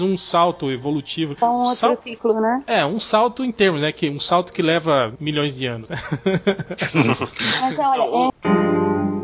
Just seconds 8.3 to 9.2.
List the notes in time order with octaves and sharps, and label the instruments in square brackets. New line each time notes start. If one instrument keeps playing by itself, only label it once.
[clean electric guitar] G2 F3 G#3